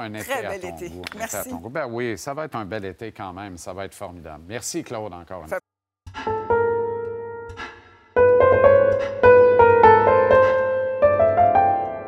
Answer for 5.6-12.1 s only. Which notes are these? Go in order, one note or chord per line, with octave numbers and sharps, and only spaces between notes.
A4
A#4
B4
C5
C5
C#5
B4
A#4
A4
C5
C5
D5
E5
F5
G5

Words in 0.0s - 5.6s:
un très à bel ton été. goût, Merci. à ton goût. Ben oui, ça va être un bel été quand même. Ça va être formidable. Merci, Claude, encore une Ça fois.